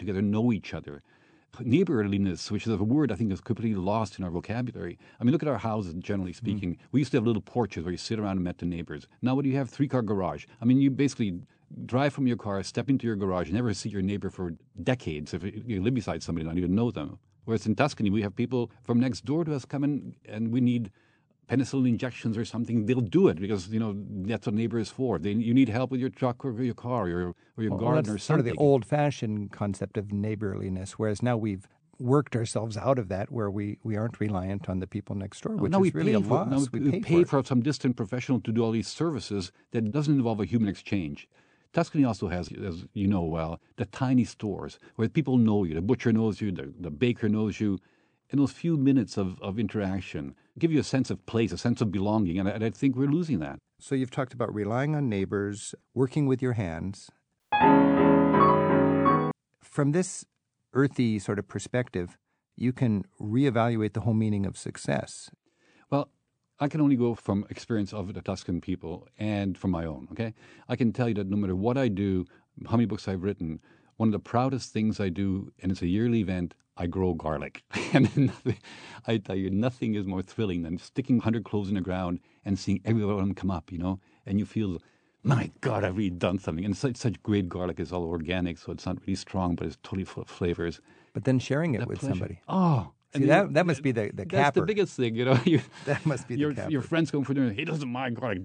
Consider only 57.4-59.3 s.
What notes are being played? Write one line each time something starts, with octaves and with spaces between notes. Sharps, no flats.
G#5
E2 C#3 G#3 C#4 A5
E2 C#3 G#3 C#4
F#2 D#3 G#3 C#4 B5
C#6
B5
F#2 D#3 G#3 C#4
D#3 G#3 B3 C#6